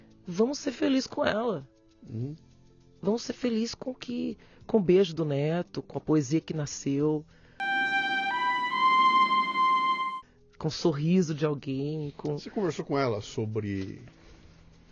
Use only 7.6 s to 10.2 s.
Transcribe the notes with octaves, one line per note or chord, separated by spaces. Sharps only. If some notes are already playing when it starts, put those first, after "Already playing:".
Already playing: G5
B5
C6
C6